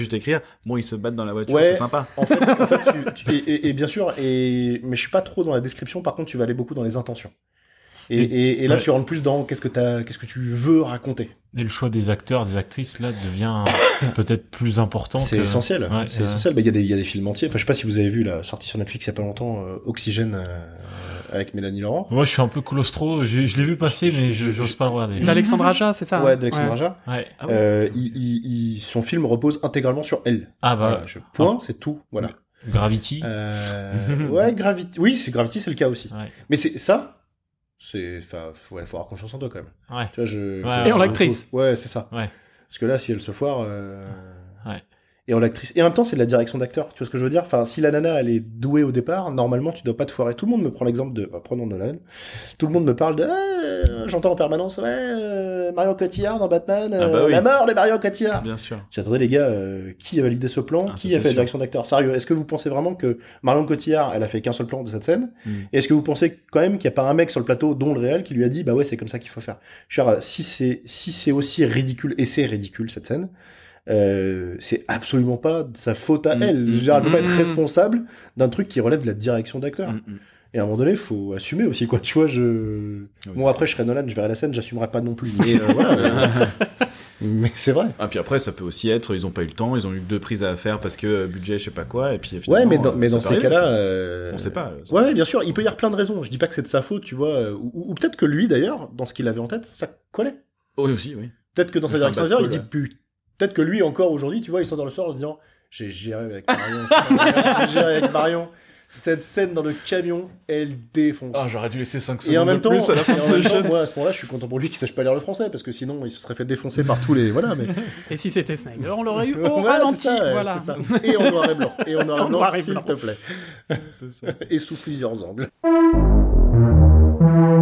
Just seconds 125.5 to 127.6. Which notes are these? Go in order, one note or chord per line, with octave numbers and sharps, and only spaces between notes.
E4
G#1
E1
A#2
D#2
E3